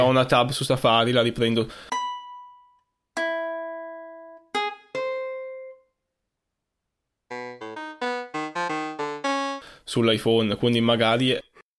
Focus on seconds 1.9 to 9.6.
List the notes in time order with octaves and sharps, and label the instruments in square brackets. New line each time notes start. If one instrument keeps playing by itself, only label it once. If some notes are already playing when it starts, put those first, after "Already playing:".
[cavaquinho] B5
E4
G#4
[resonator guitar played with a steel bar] C5
[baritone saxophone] B2
A2
D#4
B3
D#3
F3
D#3
D3
C#4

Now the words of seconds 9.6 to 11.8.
sull'iPhone, quindi magari